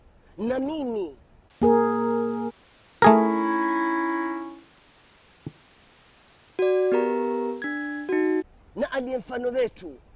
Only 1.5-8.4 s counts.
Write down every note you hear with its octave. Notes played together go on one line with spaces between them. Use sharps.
A#3 G#4 A#4
A3 C#4 D#4 E4 G#4 A#4
F#4 D5
B3 G4 A#4 A#5
D4 G#6
D#4 F#4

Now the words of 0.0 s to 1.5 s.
na mimi